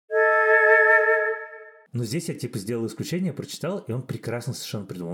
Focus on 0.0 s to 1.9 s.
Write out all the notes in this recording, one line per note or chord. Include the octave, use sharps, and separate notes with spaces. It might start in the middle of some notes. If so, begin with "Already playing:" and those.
A4 D#5 G#6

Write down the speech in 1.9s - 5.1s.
Но здесь я типа сделал исключение, прочитал, и он прекрасно совершенно придумал.